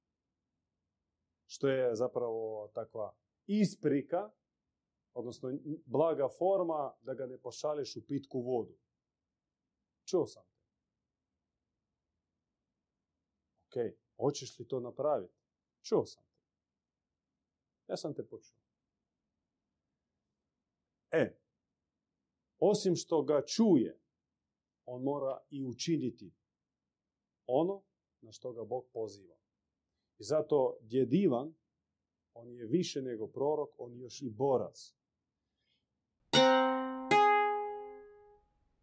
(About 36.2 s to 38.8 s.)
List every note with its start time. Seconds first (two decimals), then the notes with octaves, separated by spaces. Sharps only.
36.33 C4 F#5 A#5
37.11 G#4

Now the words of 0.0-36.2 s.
Što je zapravo takva isprika, odnosno blaga forma da ga ne pošalješ u pitku vodu. Čuo sam te. Ok, hoćeš li to napraviti? Čuo sam te. Ja sam te počuo. E, osim što ga čuje, on mora i učiniti ono na što ga Bog poziva. I zato djed Ivan, on je više nego prorok, on je još i borac.